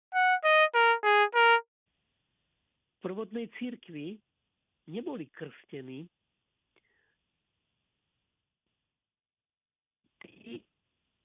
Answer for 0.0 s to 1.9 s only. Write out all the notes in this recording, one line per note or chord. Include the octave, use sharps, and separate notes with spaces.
F#5
D#5
A#4
G#4
A#4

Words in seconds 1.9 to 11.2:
Prvotnej církvi neboli krstení tí,